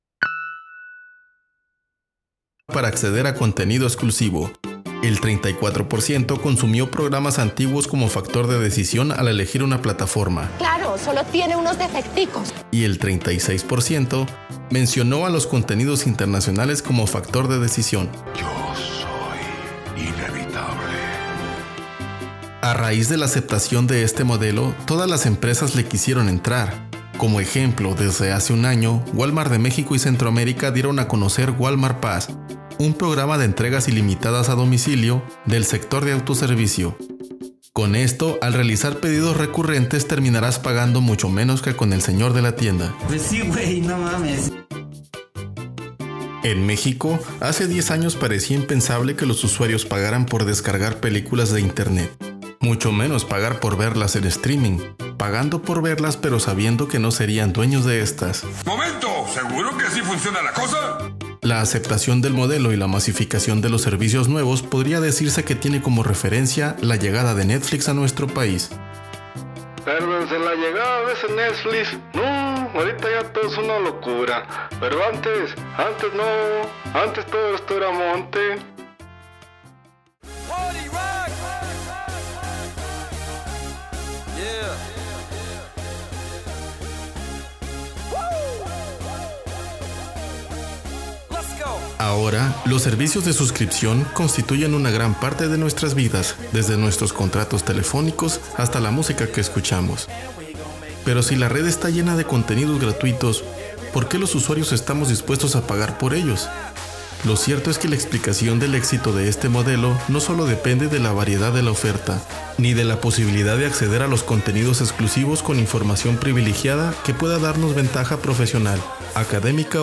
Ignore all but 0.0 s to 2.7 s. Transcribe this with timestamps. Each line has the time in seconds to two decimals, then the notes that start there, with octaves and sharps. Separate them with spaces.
0.23 E6 F#6